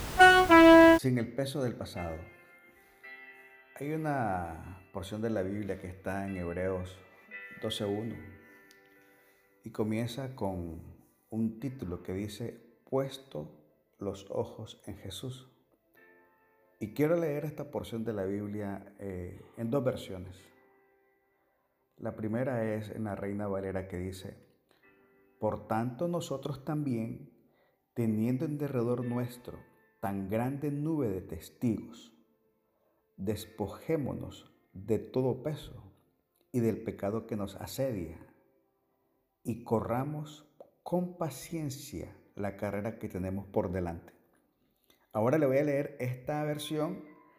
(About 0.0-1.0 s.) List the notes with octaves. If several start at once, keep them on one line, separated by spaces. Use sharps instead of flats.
F#4
E4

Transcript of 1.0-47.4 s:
sin el peso del pasado. Hay una porción de la Biblia que está en Hebreos 12.1 y comienza con un título que dice, puesto los ojos en Jesús. Y quiero leer esta porción de la Biblia eh, en dos versiones. La primera es en la Reina Valera que dice, por tanto nosotros también, teniendo en derredor nuestro tan grande nube de testigos, despojémonos de todo peso y del pecado que nos asedia y corramos con paciencia la carrera que tenemos por delante. Ahora le voy a leer esta versión